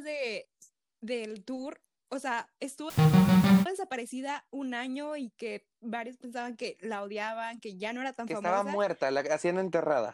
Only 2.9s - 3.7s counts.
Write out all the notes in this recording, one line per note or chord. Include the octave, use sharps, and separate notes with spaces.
D#3
F#3
F#3
G3